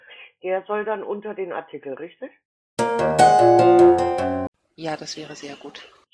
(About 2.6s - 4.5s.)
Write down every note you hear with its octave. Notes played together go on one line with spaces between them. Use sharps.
A#3
D#2
G#3 F#5
A#2
F3
F2
C4
F#2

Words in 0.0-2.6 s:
Der soll dann unter den Artikel, richtig?